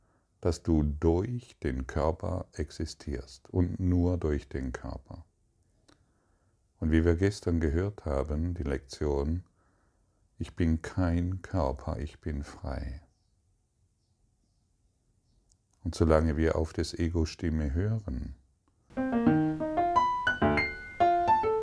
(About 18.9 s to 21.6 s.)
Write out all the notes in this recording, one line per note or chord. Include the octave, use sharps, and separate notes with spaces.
C4
A#3
D#3
D#4
F4
B5
F#6
D2
C7
F4
A5
A4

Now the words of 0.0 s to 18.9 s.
dass du durch den Körper existierst und nur durch den Körper. Und wie wir gestern gehört haben, die Lektion, ich bin kein Körper, ich bin frei. Und solange wir auf das Ego-Stimme hören,